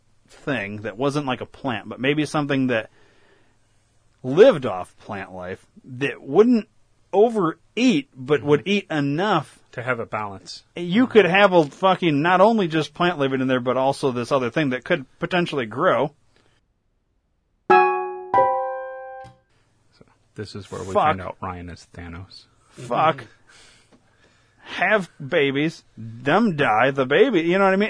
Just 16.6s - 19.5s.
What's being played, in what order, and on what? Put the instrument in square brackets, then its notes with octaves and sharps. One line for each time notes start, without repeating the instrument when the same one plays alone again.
[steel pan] F#4 G#5 E6
[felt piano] C5 G5 [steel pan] B5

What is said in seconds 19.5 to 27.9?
So This is where we Fuck. find out Ryan is Thanos. fuck, have babies, them die, the baby, you know what I mean?